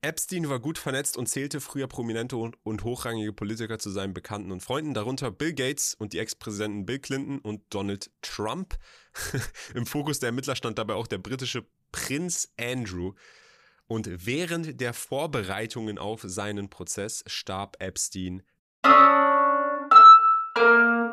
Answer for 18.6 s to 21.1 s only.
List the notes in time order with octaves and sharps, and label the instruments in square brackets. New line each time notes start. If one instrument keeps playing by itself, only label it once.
[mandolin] C#4 D4 D#6 E6
E6 F6
A#3 A#5 F6